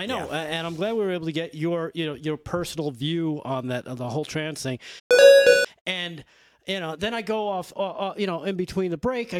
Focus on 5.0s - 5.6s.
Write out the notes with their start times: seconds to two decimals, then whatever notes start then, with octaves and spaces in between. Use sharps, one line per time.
5.11 B4
5.19 C#5
5.47 B4